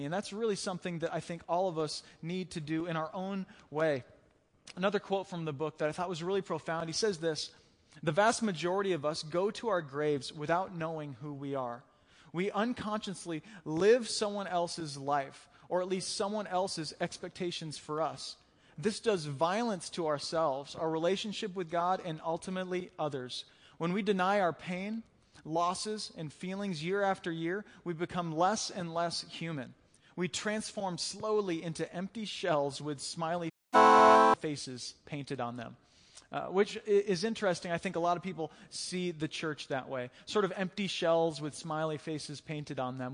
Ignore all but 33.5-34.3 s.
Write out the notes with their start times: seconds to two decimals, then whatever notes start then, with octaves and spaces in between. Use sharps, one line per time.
33.74 A3 C4 E4 F#5
34.13 G5